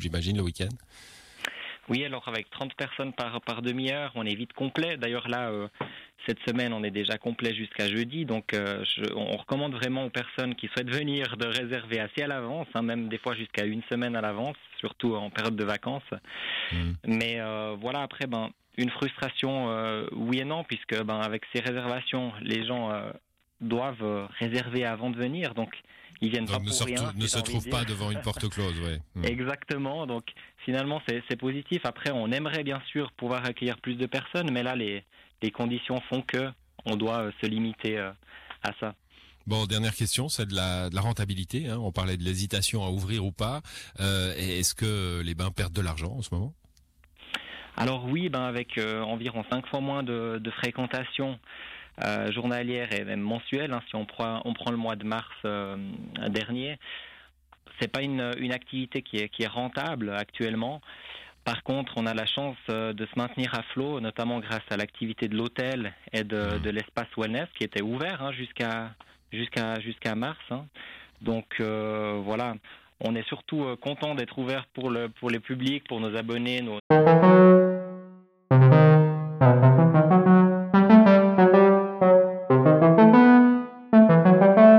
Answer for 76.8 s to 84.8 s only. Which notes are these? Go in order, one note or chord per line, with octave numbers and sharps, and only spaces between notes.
D#3
E3
F#3
C3
C3
D#3
C3
B2
C3
E3
D#3
F#3
F#3
G3
A3
G3
F#3
G3
F#3
C3
D#3
E3
A3
B3
A3
E3
F#3
G3
A3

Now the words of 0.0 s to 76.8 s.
j'imagine le week-end? Oui, alors avec 30 personnes par, par demi-heure, on est vite complet. D'ailleurs là, euh, cette semaine, on est déjà complet jusqu'à jeudi. Donc euh, on recommande vraiment aux personnes qui souhaitent venir de réserver assez à l'avance, hein, même des fois jusqu'à une semaine à l'avance, surtout en période de vacances. Mmh. Mais euh, voilà, après, ben, une frustration, oui et non, puisque ben, avec ces réservations, les gens doivent réserver avant de venir. Donc ils viennent pas ne pour rien. Ne se trouvent pas devant une porte close, ouais. Hmm. Exactement. Donc finalement, c'est positif. Après, on aimerait bien sûr pouvoir accueillir plus de personnes, mais là, les, les conditions font que on doit euh, se limiter euh, à ça. Bon, dernière question, c'est de la, de la rentabilité. Hein. On parlait de l'hésitation à ouvrir ou pas. Euh, Est-ce que les bains perdent de l'argent en ce moment? Alors oui, ben avec euh, environ 5 fois moins de, de fréquentation, euh, journalière et même mensuelle. Hein, si on prend, on prend le mois de mars euh, dernier, c'est pas une, une activité qui est, qui est rentable actuellement. Par contre, on a la chance euh, de se maintenir à flot, notamment grâce à l'activité de l'hôtel et de, mmh. de l'espace wellness qui était ouvert hein, jusqu'à jusqu'à jusqu'à mars. Hein. Donc euh, voilà, on est surtout content d'être ouvert pour le pour les publics, pour nos abonnés, nos,